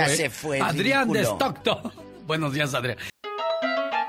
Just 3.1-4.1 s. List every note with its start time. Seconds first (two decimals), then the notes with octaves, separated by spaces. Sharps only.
3.24 G#4
3.38 E5 A#5 E6
3.50 E6
3.62 C4 E5 F5
3.77 C#4
3.92 A#3 G#5 A5 F6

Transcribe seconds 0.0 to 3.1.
Ya se fue Adrián de. Stockton. Buenos días, Adrián.